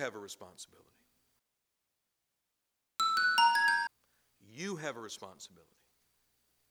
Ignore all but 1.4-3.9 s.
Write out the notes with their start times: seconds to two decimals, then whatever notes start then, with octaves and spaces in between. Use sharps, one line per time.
3.00 E6
3.17 F#6
3.38 A#5
3.55 G#6
3.68 G6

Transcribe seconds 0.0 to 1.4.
have a responsibility.